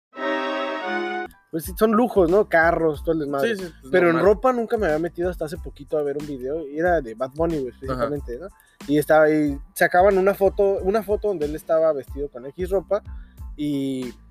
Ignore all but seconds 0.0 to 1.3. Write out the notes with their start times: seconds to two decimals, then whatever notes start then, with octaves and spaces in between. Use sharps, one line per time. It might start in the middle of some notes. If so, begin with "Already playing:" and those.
0.16 C4 D#4 G4 C#5 E5 A#5
0.83 G#3 F4 F#5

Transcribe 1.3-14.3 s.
pues son lujos, ¿no? Carros, todo el desmadre. Sí, sí. pues, Pero en ropa nunca me había metido hasta hace poquito a ver un video y era de Bad Bunny, güey, específicamente, ¿no? Y estaba ahí, sacaban una foto, una foto donde él estaba vestido con X ropa y,